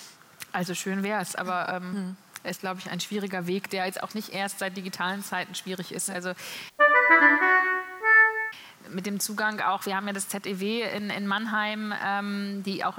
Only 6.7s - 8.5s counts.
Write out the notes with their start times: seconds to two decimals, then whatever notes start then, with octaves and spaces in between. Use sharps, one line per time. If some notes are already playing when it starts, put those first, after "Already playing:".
6.80 D5
6.95 B4
7.10 E4
7.21 D4
7.41 F#4
8.03 A4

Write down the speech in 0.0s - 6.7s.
Also schön wäre es, aber ähm, hm. ist, glaube ich, ein schwieriger Weg, der jetzt auch nicht erst seit digitalen Zeiten schwierig ist. Also